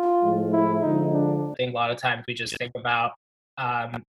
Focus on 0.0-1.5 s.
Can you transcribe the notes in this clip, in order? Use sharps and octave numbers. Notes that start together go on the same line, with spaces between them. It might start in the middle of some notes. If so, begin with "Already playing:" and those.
Already playing: F4
A2 F3 G#3
E4
D3 F3 G#3 D#4
D4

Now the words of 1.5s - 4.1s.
think a lot of times we just think about um,